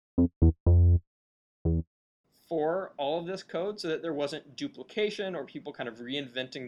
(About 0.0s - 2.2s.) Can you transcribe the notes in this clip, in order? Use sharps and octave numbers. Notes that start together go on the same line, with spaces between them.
F2
E2
F2
E2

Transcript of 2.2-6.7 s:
for all of this code so that there wasn't duplication or people kind of reinventing